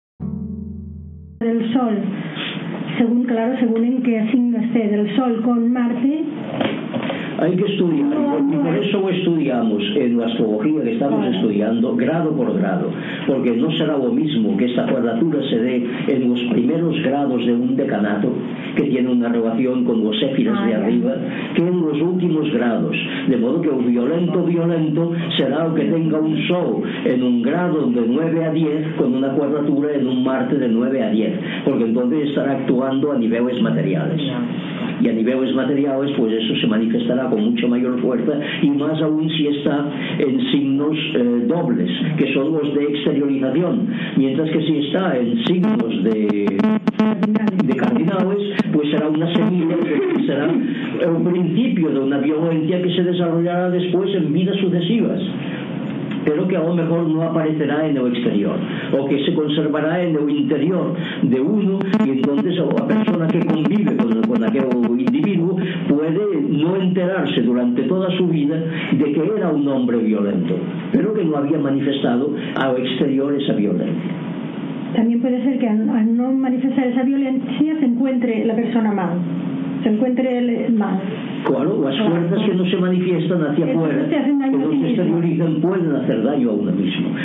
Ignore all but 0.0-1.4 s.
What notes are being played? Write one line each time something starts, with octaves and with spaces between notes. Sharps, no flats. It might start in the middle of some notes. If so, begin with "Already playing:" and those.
E2 D3 F#3 G3 A3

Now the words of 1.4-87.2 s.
del Sol según claro según en qué signo esté del Sol con Marte Hay que estudiar, y por eso estudiamos en la astrología que estamos estudiando grado por grado, porque no será lo mismo que esta cuadratura se dé en los primeros grados de un decanato, que tiene una relación con los éfiles de ah, arriba, que en los últimos grados, de modo que el violento violento será el que tenga un sol en un grado de 9 a 10 con una cuadratura en un Marte de 9 a 10, porque entonces estará actuando a niveles materiales. Y a niveles materiales, pues eso se manifestará con mucho mayor fuerza y más aún si está en signos eh, dobles que son los de exteriorización. Mientras que si está en signos de, de cardinales pues será una semilla será el principio de una violencia que se desarrollará después en vidas sucesivas pero que a lo mejor no aparecerá en el exterior o que se conservará en el interior de uno y entonces la persona que convive con, con aquel individuo puede no enterarse durante toda su vida de que era un hombre violento, pero que no había manifestado al exterior esa violencia. También puede ser que al, no manifestar esa violencia se encuentre la persona mal se encuentre el mal. Claro, las fuerzas que no se manifiestan hacia afuera, que no se exteriorizan, pueden hacer daño a uno mismo.